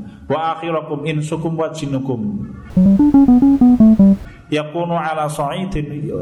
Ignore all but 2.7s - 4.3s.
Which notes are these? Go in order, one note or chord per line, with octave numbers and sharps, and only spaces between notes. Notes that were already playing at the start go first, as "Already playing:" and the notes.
F#3
G3
D4
C#4
B3
C#4
B3
A3
G3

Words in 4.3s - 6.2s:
Yakunu ala sa'idin